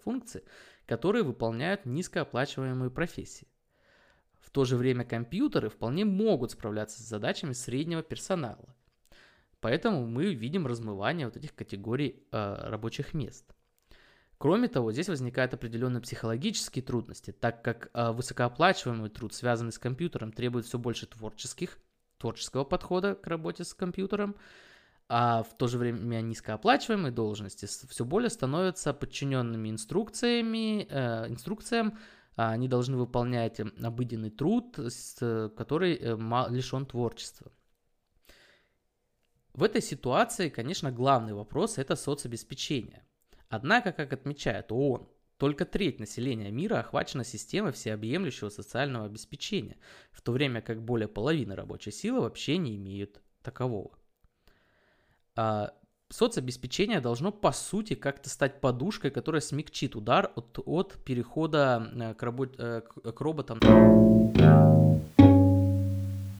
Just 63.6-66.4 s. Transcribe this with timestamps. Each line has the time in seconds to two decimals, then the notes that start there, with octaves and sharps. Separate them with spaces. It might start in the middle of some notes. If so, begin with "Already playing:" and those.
63.62 A#1 A2
64.35 G#1 D#2
65.19 G2 C#4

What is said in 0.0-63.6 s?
функции, которые выполняют низкооплачиваемые профессии. В то же время компьютеры вполне могут справляться с задачами среднего персонала. Поэтому мы видим размывание вот этих категорий э, рабочих мест. Кроме того, здесь возникают определенные психологические трудности, так как э, высокооплачиваемый труд, связанный с компьютером, требует все больше творческих, творческого подхода к работе с компьютером, а в то же время низкооплачиваемые должности все более становятся подчиненными инструкциями, э, инструкциям, они должны выполнять эм, обыденный труд, который э, лишен творчества. В этой ситуации, конечно, главный вопрос– это соцобеспечение. Однако, как отмечает ООН, только треть населения мира охвачена системой всеобъемлющего социального обеспечения, в то время как более половины рабочей силы вообще не имеют такового. А соцобеспечение должно по сути как-то стать подушкой, которая смягчит удар от, от перехода э, к, работ, э, к роботам